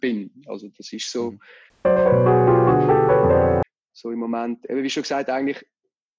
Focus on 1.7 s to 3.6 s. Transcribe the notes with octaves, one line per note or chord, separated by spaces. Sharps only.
F#3 C5 D5
C5
B4 C#5
B2
F#4 G#4
B3
F4 G4
D3 F#4 G#4
G4 A4
D3
B4 C#5
F2
C5 D5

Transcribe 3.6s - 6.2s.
so im Moment, eben wie schon gesagt, eigentlich,